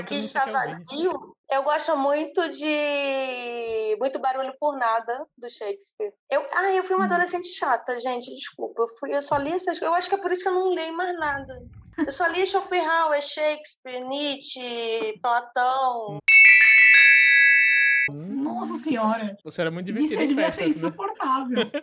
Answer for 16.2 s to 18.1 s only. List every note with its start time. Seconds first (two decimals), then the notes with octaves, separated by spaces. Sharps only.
16.28 C#7 E7
16.45 B6 D7
16.61 A6 C#7
16.78 B6
16.94 G#6